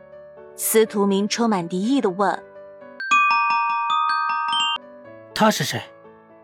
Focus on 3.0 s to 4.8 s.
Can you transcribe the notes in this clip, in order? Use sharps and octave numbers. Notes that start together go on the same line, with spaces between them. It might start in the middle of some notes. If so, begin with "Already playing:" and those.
Already playing: G6
D6 D#7
A#5
A#5
A#5
D#6
G6
A#5
A#5 G7
F7